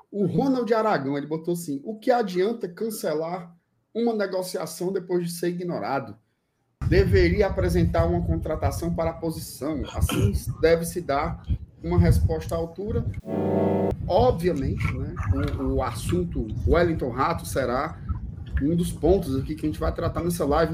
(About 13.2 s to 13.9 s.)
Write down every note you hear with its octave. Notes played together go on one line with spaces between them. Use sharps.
G2 D#3 F#3 A3
A3